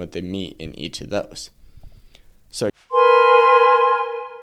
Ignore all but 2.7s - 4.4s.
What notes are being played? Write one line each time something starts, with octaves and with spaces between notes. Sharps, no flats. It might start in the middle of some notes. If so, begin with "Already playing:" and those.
A#4 B4 G#5 C6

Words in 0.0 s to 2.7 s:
would they meet in each of those? So,